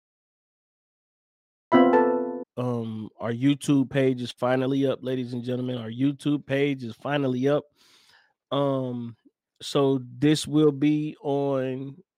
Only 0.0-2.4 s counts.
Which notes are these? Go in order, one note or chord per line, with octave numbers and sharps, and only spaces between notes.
B3 C4 F4 E5 B5
A4 B4 A5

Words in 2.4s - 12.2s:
Um, our YouTube page is finally up, ladies and gentlemen. Our YouTube page is finally up. Um, so this will be on